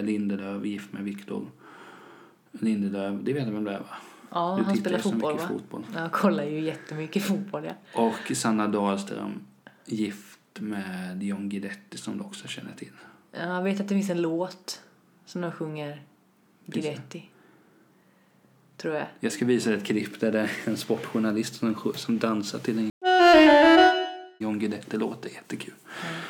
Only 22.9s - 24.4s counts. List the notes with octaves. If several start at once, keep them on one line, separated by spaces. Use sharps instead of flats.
F#4
F4
D#4
D4
E4
F#4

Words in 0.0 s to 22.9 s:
Lindelöf gift med Viktor Lindelöf. Det vet du vem det är va? ja, du han spelar fotboll va? fotboll. Jag kollar ju jättemycket fotboll ja. Och Sanna Dahlström gift med John Guidetti som du också känner till. Jag vet att det finns en låt som de sjunger Guidetti. Tror jag. Jag ska visa ett klipp där det är en sportjournalist som, som dansar till en